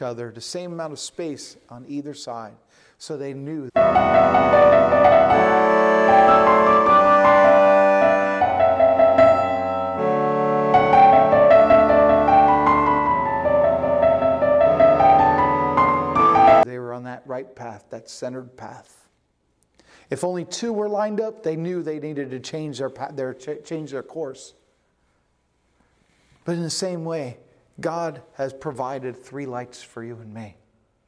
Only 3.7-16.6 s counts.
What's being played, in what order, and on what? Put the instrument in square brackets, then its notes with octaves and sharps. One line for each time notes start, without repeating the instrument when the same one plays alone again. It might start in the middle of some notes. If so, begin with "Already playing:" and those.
[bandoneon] E2 C3 G3 B3 F#4 [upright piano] E5
[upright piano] F#5
E5
F#5
D5
E5
D5
F#5
E5
[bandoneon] F#3 A3 E4 A4 D5 [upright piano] F#5
[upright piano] G5
E6
C6
D6
[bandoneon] G3 D4 G4 B4 D5 [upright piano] D6
[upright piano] D6
C6
E5
E5
[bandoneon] F#2 F#3 C4 [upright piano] F#5
[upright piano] E5
E5
E5
E5
[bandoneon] D3 F#3 A3
[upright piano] F#5
G5
E5
D5
[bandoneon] D2 D3 A3 D4 [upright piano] E5
[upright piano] E5
D5
E5
G5
B5
C6
B5
[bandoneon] E2 C3 F#3 [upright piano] B5
[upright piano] A5
D5
E5
D5
E5
E5
D5
[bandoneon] E2 D3 F#3 B3 [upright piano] E5
[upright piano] E5
G5
A5
B5
C6
[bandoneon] E3 B3 E4 A4 [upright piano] D6
[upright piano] G5
E5